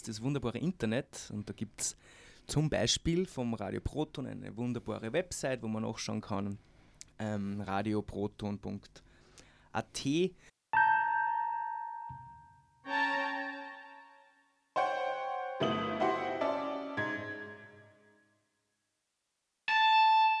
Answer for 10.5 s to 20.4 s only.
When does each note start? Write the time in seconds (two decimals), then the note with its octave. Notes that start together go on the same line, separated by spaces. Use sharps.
10.73 A5 A#5 G6
12.87 C#4 C#5 G5 A5 A#5
13.22 A5
14.76 C5 C#5 F#5 G5
15.60 G1 A3 B3 E4 D#6 F#7
16.00 E4 F#4 G4 C5 F#5 C6
16.41 C#4 D5 E5 A5
16.97 G#2 G#6
19.69 A5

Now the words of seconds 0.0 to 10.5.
das wunderbare Internet und da gibt es zum Beispiel vom Radio Proton eine wunderbare Website, wo man nachschauen kann, ähm, radioproton.at.